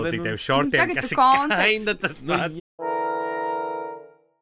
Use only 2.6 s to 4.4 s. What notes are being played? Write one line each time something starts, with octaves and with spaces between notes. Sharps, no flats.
D3 E3 A#4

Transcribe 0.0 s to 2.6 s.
nu- šortiem, Tagad kas ir kinda tas Nu, pats.